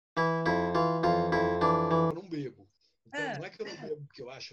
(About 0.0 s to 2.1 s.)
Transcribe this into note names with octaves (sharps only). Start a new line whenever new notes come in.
E3 E4
F2 E4
E3 F4
F2 F4
F2 E4
E3 D4
E3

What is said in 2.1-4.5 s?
eu não bebo. Então, é. não é que eu não bebo porque eu acho